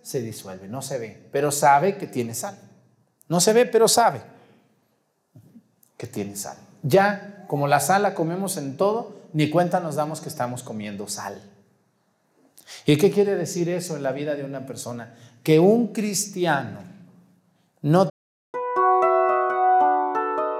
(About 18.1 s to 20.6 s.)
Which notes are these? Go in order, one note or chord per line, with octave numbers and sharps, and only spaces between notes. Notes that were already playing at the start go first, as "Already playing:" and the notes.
B4
F#4
E5
D#5
F#5
D4
A4
D#5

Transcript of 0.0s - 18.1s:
se disuelve, no se ve, pero sabe que tiene sal. No se ve, pero sabe que tiene sal. Ya, como la sal la comemos en todo, ni cuenta nos damos que estamos comiendo sal. ¿Y qué quiere decir eso en la vida de una persona? Que un cristiano no